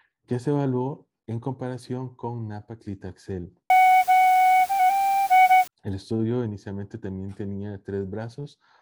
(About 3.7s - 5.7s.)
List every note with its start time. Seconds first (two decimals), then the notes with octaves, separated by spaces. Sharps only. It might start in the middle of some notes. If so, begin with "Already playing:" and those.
Already playing: F#5
4.08 F#5
4.69 G5
4.79 F#5
4.89 G5
5.30 F#5
5.49 F#5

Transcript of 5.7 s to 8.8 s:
El estudio inicialmente también tenía tres brazos.